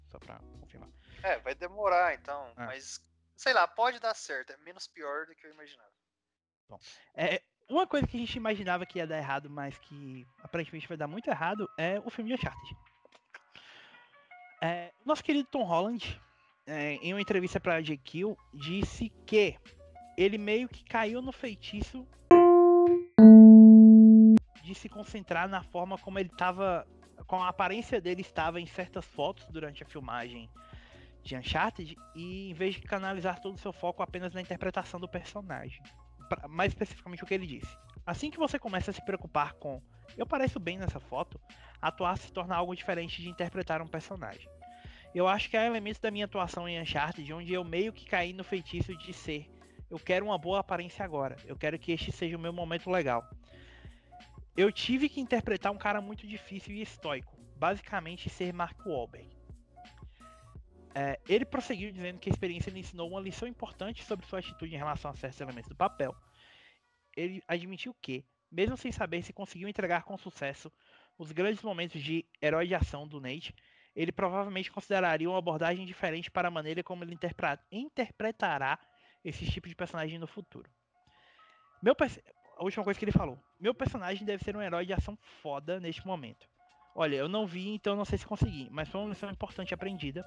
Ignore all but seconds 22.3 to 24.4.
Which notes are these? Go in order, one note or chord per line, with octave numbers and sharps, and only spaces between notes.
F4
A3